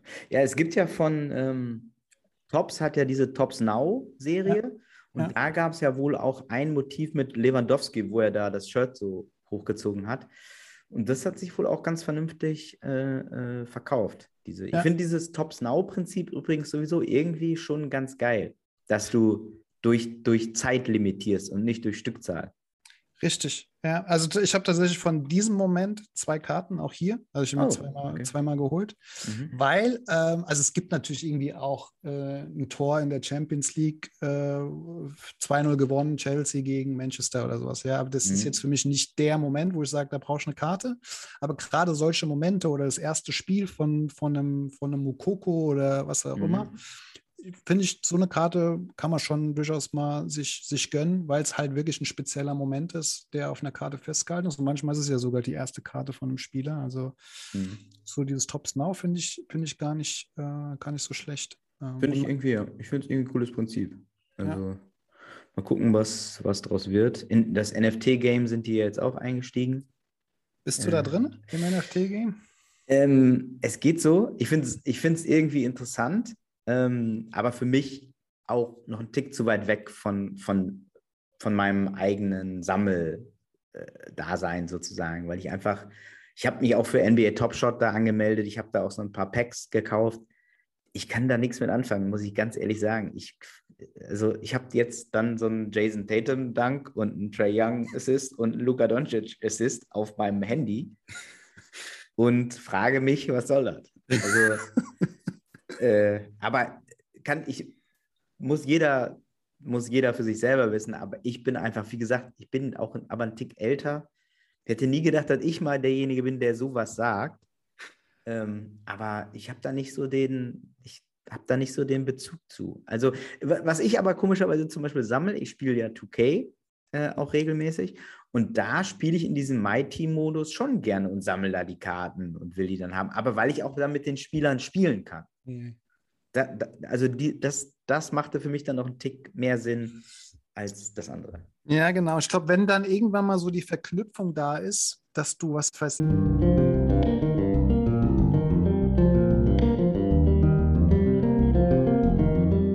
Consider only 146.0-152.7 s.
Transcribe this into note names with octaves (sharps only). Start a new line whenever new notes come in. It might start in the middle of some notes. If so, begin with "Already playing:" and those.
Already playing: D#3
G2
C2
F3
C3
C2
G2
A#3
D#3
G2
C2
A#3
A#2
C2
G1
D#3
F2
G3
C2
F3
A#2
C2
G2
A#3
F3
G2
D#2
G3
D#3
D#2
F2
G3
C3
A#3
C2
F3
C3
A#3
F1
D#3
F2
G3